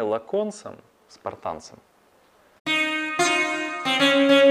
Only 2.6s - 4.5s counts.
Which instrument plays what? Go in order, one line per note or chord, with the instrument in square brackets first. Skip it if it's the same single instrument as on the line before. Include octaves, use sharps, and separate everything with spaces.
[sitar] D#4
F4
D#4
C4
C#4
C#4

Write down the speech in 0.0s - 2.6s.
лаконцам, спартанцам,